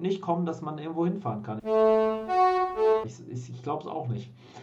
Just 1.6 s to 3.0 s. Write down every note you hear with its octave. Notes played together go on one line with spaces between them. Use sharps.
A3
F#4
A3